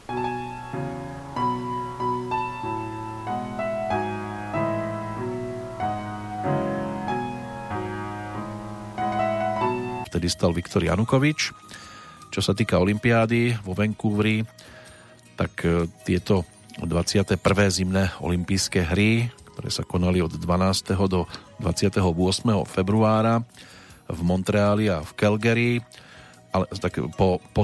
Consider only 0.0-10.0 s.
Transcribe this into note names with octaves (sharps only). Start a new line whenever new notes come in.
B2 F#3 G#5 A5
G#5
E2 C#3 F#3
B2 F#3 B5
B2 F#3 B5
A5
A2 F#3
B2 G#3 F#5
E5
G#2 F#3 G#5
A2 E3 G#3 E5
B2 F#3
G#2 G#3 F#5
F#2 C#3 E3 G#3
B2 F#3 G#5
G#2 F#3
A2 G#3
A2 G#3 F#5
F#5
E5
F#5
B5
B2 F#3 A5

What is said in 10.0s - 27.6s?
vtedy stal Viktor Janukovič. Čo sa týka Olympiády vo Vancouveri, tak e, tieto 21. zimné olympijské hry ktoré sa konali od 12. do 28. februára v Montreali a v Calgary. Ale tak po, po,